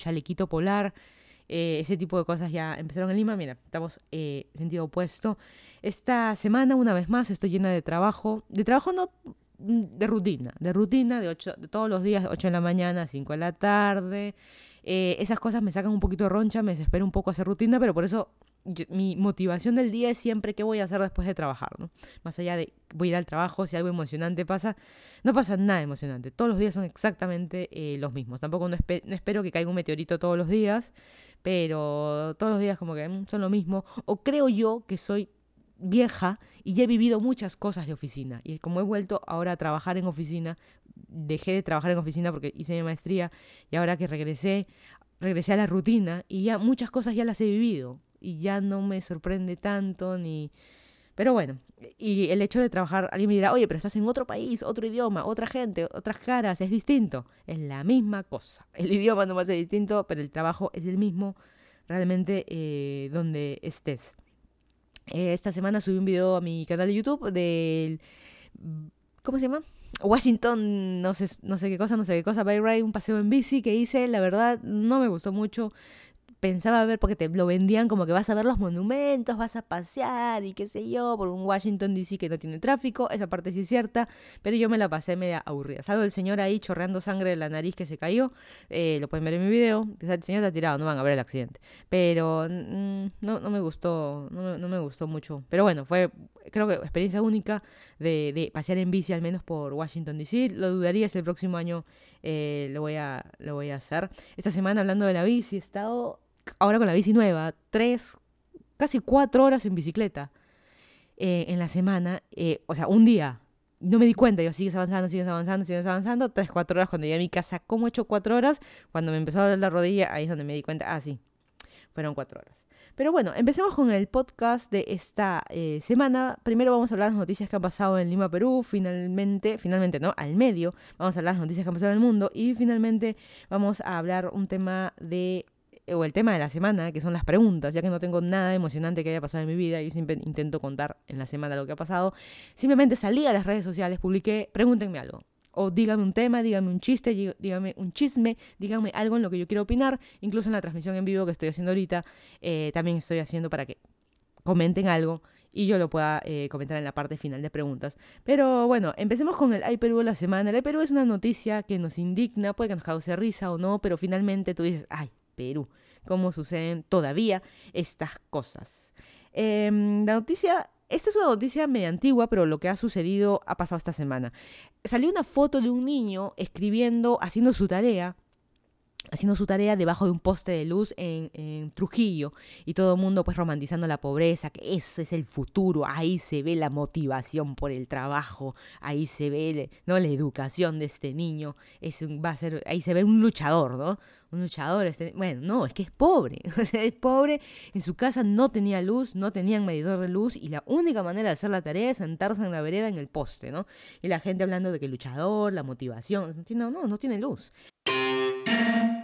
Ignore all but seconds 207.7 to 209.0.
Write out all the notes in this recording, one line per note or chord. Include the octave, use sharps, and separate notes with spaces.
G4 C6
A3 A#3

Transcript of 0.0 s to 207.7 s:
chalequito polar. Eh, ese tipo de cosas ya empezaron en Lima. Mira, estamos eh, sentido opuesto. Esta semana, una vez más, estoy llena de trabajo. De trabajo no mm, de rutina, de rutina, de, ocho, todos los días, 8 de la mañana, 5 de la tarde. Eh, esas cosas me sacan un poquito de roncha, me desespero un poco hacer rutina, pero por eso mi motivación del día es siempre qué voy a hacer después de trabajar, ¿no? Más allá de voy a ir al trabajo, si algo emocionante pasa, no pasa nada emocionante. Todos los días son exactamente eh, los mismos. Tampoco no, espero que caiga un meteorito todos los días, pero todos los días como que mm, son lo mismo. O creo yo que soy vieja y ya he vivido muchas cosas de oficina. Y como he vuelto ahora a trabajar en oficina, dejé de trabajar en oficina porque hice mi maestría y ahora que regresé, regresé a la rutina y ya muchas cosas ya las he vivido y ya no me sorprende tanto ni... Pero bueno, y el hecho de trabajar, alguien me dirá, oye, pero estás en otro país, otro idioma, otra gente, otras caras, es distinto. Es la misma cosa. El idioma no va a ser distinto, pero el trabajo es el mismo realmente eh, donde estés. Eh, esta semana subí un video a mi canal de YouTube del ¿cómo se llama? Washington, no sé, no sé qué cosa, no sé qué cosa, by Ride, un paseo en bici que hice, la verdad no me gustó mucho pensaba ver, porque te lo vendían como que vas a ver los monumentos, vas a pasear y qué sé yo, por un Washington DC que no tiene tráfico, esa parte sí es cierta, pero yo me la pasé media aburrida. Salvo el señor ahí chorreando sangre de la nariz que se cayó, eh, lo pueden ver en mi video, el señor está tirado, no van a ver el accidente, pero mm, no, no me gustó, no me, gustó mucho, pero bueno, fue creo que experiencia única de, de, pasear en bici al menos por Washington DC. Lo dudaría si el próximo año eh, lo, voy a, lo voy a hacer. Esta semana hablando de la bici, he estado ahora con la bici nueva, tres, casi cuatro horas en bicicleta eh, en la semana, eh, o sea, un día. No me di cuenta, yo sigues avanzando, sigues avanzando, sigues avanzando, tres, cuatro horas cuando llegué a mi casa, ¿cómo he hecho cuatro horas? Cuando me empezó a doler la rodilla, ahí es donde me di cuenta, ah, sí, fueron cuatro horas. Pero bueno, empecemos con el podcast de esta eh, semana. Primero vamos a hablar de las noticias que han pasado en Lima, Perú. Finalmente, finalmente no, al medio, vamos a hablar de las noticias que han pasado en el mundo. Y finalmente vamos a hablar un tema de o el tema de la semana, que son las preguntas, ya que no tengo nada emocionante que haya pasado en mi vida, yo siempre intento contar en la semana lo que ha pasado. Simplemente salí a las redes sociales, publiqué, pregúntenme algo. O díganme un tema, díganme un chiste, díganme un chisme, díganme algo en lo que yo quiero opinar. Incluso en la transmisión en vivo que estoy haciendo ahorita, eh, también estoy haciendo para que comenten algo y yo lo pueda eh, comentar en la parte final de preguntas. Pero bueno, empecemos con el Ay Perú de la semana. El Ay Perú es una noticia que nos indigna, puede que nos cause risa o no, pero finalmente tú dices, ay, Perú, cómo suceden todavía estas cosas. Em, la noticia, esta es una noticia medio antigua, pero lo que ha sucedido ha pasado esta semana. Salió una foto de un niño escribiendo, haciendo su tarea, haciendo su tarea debajo de un poste de luz en, Trujillo y todo el mundo pues romantizando la pobreza, que ese es el futuro, ahí se ve la motivación por el trabajo, ahí se ve no la educación de este niño, es va a ser ahí se ve un luchador, ¿no? Un luchador, este, bueno, no, es que es pobre, o sea, es pobre, en su casa no tenía luz, no tenían medidor de luz y la única manera de hacer la tarea es sentarse en la vereda en el poste, ¿no? Y la gente hablando de que el luchador, la motivación, no, no, no tiene luz.